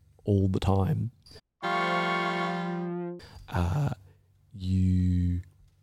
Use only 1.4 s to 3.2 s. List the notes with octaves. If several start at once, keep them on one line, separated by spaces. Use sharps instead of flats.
F3 G3 A3 F4 F5 C#6